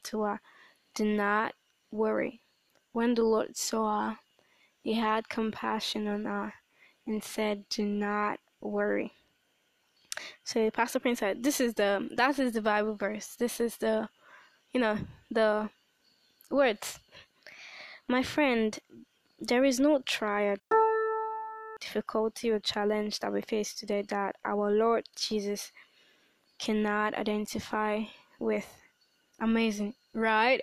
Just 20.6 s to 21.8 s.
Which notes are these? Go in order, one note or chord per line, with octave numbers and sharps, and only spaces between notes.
A4